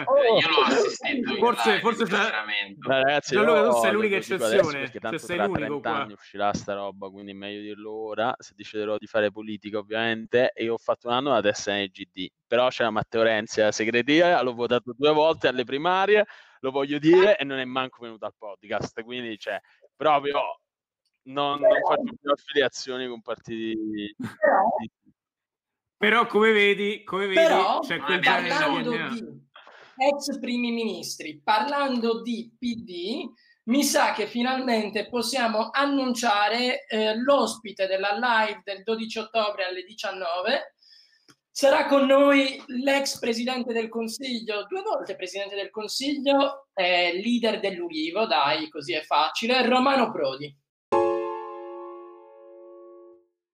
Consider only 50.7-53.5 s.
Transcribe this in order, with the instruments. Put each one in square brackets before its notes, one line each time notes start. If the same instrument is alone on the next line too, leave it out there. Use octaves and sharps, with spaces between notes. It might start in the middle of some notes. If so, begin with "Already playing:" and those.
[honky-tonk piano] F4 A4 C#5 G#5 A5 C6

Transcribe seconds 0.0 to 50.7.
Io l'ho assistito. Forse, forse Beh, ragazzi, allora tu sei l'unica eccezione. Perché tanto cioè, sei l'unico qua. anni uscirà sta roba, quindi è meglio dirlo ora. Se deciderò di fare politica, ovviamente. E io ho fatto un anno ad SNGD. Però c'era Matteo Renzi alla segreteria, l'ho votato due volte alle primarie, lo voglio dire, e non è manco venuto al podcast. Quindi, cioè, proprio non, non faccio più affiliazioni con partiti. Però come vedi, come vedi Però, c'è quel parlando di ex primi ministri, parlando di PD, mi sa che finalmente possiamo annunciare eh, l'ospite della live del 12 ottobre alle 19. Sarà con noi l'ex presidente del Consiglio, due volte presidente del Consiglio, eh, leader dell'Ulivo, dai, così è facile, Romano Prodi.